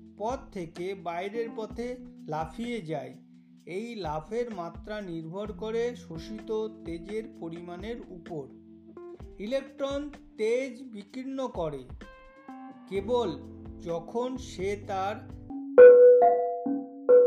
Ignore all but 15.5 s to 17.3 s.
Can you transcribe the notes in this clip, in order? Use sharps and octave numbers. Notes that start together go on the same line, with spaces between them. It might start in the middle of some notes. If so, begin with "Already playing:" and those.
Already playing: C#4
B4
F5
C#4
B4